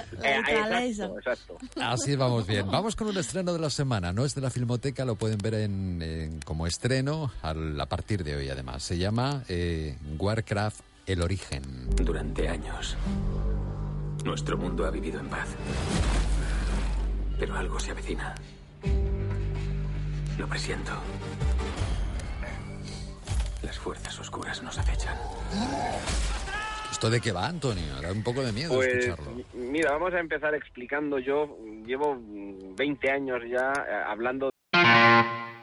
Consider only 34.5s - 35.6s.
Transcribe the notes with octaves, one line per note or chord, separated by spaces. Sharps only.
F3
A#2
A#2